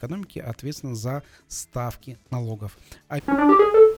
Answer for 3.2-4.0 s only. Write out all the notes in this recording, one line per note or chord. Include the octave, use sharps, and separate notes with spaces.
C#4
D4
G4
G#4
A4